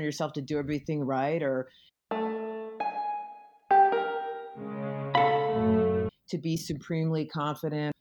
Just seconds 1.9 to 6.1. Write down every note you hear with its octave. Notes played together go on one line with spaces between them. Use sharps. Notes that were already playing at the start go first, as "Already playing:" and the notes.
A3
G#5
G4
A#4
C#3 G#3
A4 F5 B5
F#2 A2 A3